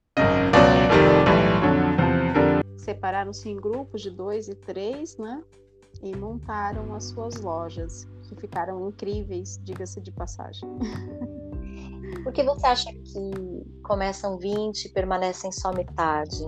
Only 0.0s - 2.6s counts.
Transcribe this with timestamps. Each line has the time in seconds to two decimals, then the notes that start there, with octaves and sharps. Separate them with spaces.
0.17 G#1 F#2 C#3 D#5
0.53 C#2 B2 F#3 D5
0.89 F1 F2 C3 D#3 G3
1.26 B1 A2 E3 G3
1.62 F2 D3 F#3 C#5
1.98 E2 C3 F3 C5
2.34 F2 D3 G3 A#4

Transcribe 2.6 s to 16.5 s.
separaram-se em grupos de dois e três, né? E montaram as suas lojas, que ficaram incríveis, diga-se de passagem. Por que você acha que começam 20 e permanecem só metade?